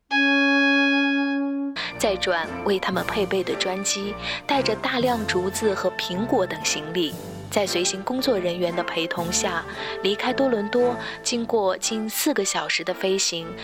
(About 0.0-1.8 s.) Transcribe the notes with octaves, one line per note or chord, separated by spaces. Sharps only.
C#4 G#5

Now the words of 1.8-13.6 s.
再转为他们配备的专机，带着大量竹子和苹果等行李。在随行工作人员的陪同下，离开多伦多，经过近四个小时的飞行，